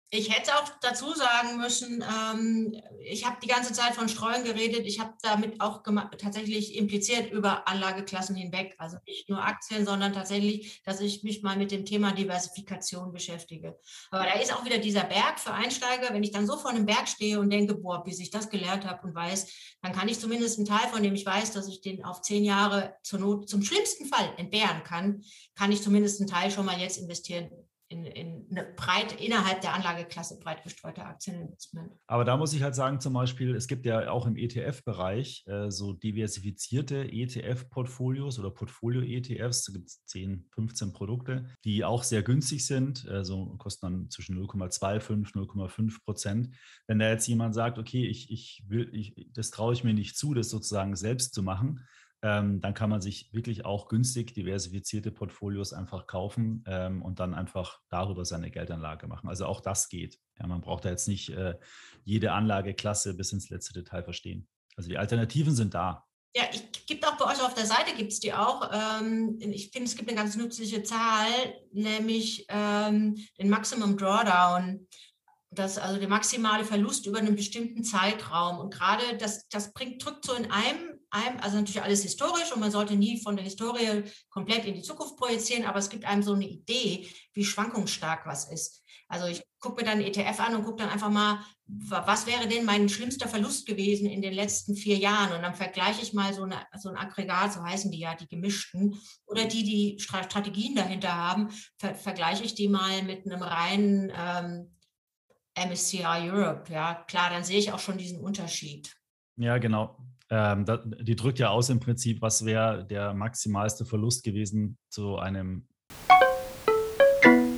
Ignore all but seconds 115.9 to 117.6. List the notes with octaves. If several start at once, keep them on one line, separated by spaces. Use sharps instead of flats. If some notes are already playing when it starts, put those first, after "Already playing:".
F#5 C#6 C#7
C5
A4
C#5
B3 E4 B4 A6 B6 C7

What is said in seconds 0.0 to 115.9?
Ich hätte auch dazu sagen müssen, ähm, ich habe die ganze Zeit von Streuen geredet. Ich habe damit auch tatsächlich impliziert über Anlageklassen hinweg. Also nicht nur Aktien, sondern tatsächlich, dass ich mich mal mit dem Thema Diversifikation beschäftige. Aber da ist auch wieder dieser Berg für Einsteiger. Wenn ich dann so vor einem Berg stehe und denke, boah, bis ich das gelernt habe und weiß, dann kann ich zumindest einen Teil, von dem ich weiß, dass ich den auf zehn Jahre zur Not, zum schlimmsten Fall entbehren kann, kann ich zumindest einen Teil schon mal jetzt investieren in, in eine breit innerhalb der Anlageklasse breit gestreute Aktieninvestment. Aber da muss ich halt sagen, zum Beispiel, es gibt ja auch im ETF-Bereich äh, so diversifizierte ETF-Portfolios oder Portfolio-ETFs. Da gibt es 10, 15 Produkte, die auch sehr günstig sind, also kosten dann zwischen 0,25, 0,5 Prozent. Wenn da jetzt jemand sagt, okay, ich, ich will, ich, das traue ich mir nicht zu, das sozusagen selbst zu machen, ähm, dann kann man sich wirklich auch günstig diversifizierte Portfolios einfach kaufen ähm, und dann einfach darüber seine Geldanlage machen. Also auch das geht. Ja, man braucht da jetzt nicht äh, jede Anlageklasse bis ins letzte Detail verstehen. Also die Alternativen sind da. Ja, ich gibt auch bei euch auf der Seite gibt es die auch. Ähm, ich finde, es gibt eine ganz nützliche Zahl, nämlich ähm, den Maximum Drawdown das also der maximale Verlust über einen bestimmten Zeitraum. Und gerade das, das bringt, drückt so in einem, einem, also natürlich alles historisch und man sollte nie von der Historie komplett in die Zukunft projizieren, aber es gibt einem so eine Idee, wie schwankungsstark was ist. Also ich gucke mir dann ETF an und gucke dann einfach mal, was wäre denn mein schlimmster Verlust gewesen in den letzten vier Jahren? Und dann vergleiche ich mal so, eine, so ein Aggregat, so heißen die ja, die gemischten, oder die, die Strategien dahinter haben, ver vergleiche ich die mal mit einem reinen ähm, MSCI Europe. Ja, klar, dann sehe ich auch schon diesen Unterschied. Ja, genau. Ähm, die drückt ja aus im Prinzip, was wäre der maximalste Verlust gewesen zu einem,